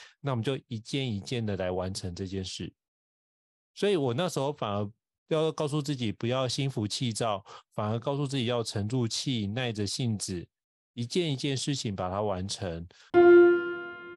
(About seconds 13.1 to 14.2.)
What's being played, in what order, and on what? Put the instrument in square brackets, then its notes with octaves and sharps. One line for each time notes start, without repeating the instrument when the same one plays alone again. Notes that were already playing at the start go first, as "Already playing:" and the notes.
[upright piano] F4